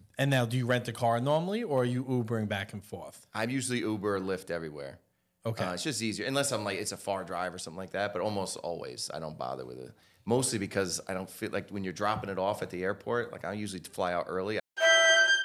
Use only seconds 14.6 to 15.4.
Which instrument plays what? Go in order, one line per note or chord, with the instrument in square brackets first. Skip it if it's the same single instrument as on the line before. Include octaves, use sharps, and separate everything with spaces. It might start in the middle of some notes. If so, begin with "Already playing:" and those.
[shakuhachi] E5 [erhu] G6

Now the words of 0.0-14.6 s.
And now, do you rent a car normally, or are you Ubering back and forth? I'm usually Uber or Lyft everywhere. Okay. Uh, it's just easier, unless I'm like it's a far drive or something like that. But almost always, I don't bother with it. Mostly because I don't feel like when you're dropping it off at the airport. Like I usually fly out early.